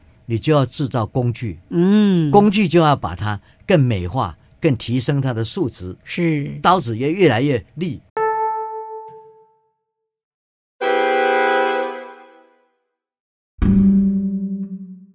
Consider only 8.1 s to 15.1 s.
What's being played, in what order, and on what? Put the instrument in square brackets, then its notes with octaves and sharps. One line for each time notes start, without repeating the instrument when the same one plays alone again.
[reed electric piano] A4
[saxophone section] B3 E4 G4 G#4 B4 C5
[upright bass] F#3 G3